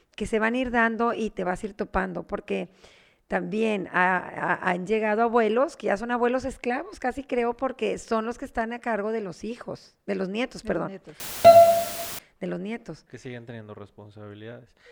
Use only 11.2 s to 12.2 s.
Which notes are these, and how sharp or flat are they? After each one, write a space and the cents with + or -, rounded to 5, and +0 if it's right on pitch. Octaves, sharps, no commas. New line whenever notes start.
E5 +45